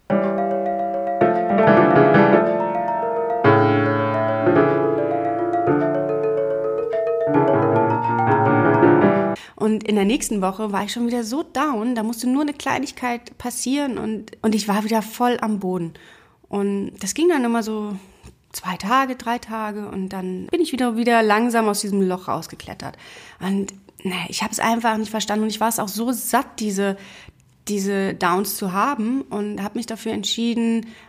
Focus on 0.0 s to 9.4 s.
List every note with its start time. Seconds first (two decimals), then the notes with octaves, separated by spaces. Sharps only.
0.10 E3 G3 C#5
0.24 G4
0.38 F5
0.51 C#5
0.66 F5
0.79 F5
0.94 C#5
1.07 F5
1.21 F3 A3 F5
1.36 F5
1.49 G3 F5
1.58 A3
1.63 E3 G3 A5
1.77 D3 F3 D6
1.91 C#3 E3 F5
2.05 F5
2.14 E3 G3
2.19 A5
2.33 F3 A3 D5
2.47 D5
2.60 A#5
2.75 F5
2.88 A#5
3.02 A#4
3.16 A#4
3.30 F5
3.44 A2 C#3 A4
3.59 D4
3.72 D4
3.86 C#5
3.99 C#5
4.14 E5
4.28 C#5
4.42 F3 D4
4.56 C#3 E3 A4
4.70 F4
4.84 A4
4.98 D5
5.11 F5
5.25 F5
5.39 F4
5.53 F5
5.67 D3 F3 A4
5.81 E5
5.95 C#5
6.09 A4
6.24 A4
6.37 C#5
6.50 C#5
6.64 A4
6.78 A#4
6.93 E5
7.07 A#4
7.21 E5
7.27 D3
7.34 C#3 E3 A5
7.48 C#5
7.53 A2 C#3
7.62 A#4
7.72 A#2
7.76 A5
7.90 A#2 A#5
8.04 A#2 A#5
8.19 G5
8.27 A2 C#3
8.32 A#5
8.46 A#2 D3 C#5
8.60 C#3 E3 F4
8.74 A#5
8.82 D3 F3
8.88 F4
9.01 E3 G3 G4
9.16 G4